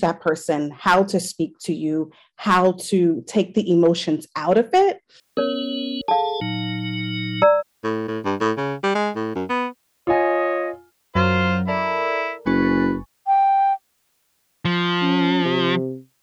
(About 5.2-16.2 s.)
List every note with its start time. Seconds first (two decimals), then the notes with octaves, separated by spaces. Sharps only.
5.37 B3 C#4 A#4 C#5
6.08 G#4 A4 F5 A5
6.41 A#2 F#3 D#4
7.42 D5 A#5 E6
7.84 A2
8.08 A2
8.25 G2
8.40 A2
8.57 C#3
8.83 G3
8.95 G#3
9.15 A2
9.35 F#2
9.49 B3
10.07 F4 C#5 D#5 G#5
11.15 F#2 F#3 F4 C5 A#5
11.68 E4 A4 A#4 D5
12.46 F#1 B4 G#5 C#6 A6
13.27 G5
14.65 F3
15.02 C#4
15.45 C3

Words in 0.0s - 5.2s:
that person how to speak to you, how to take the emotions out of it,